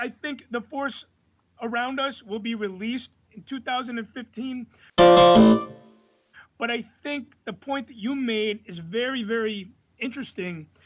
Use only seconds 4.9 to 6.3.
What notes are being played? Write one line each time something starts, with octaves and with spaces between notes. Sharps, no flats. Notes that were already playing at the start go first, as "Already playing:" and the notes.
F3 D5
F3
A1